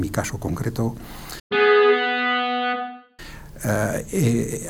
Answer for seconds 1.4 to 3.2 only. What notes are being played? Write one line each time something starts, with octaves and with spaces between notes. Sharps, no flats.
B3 G#4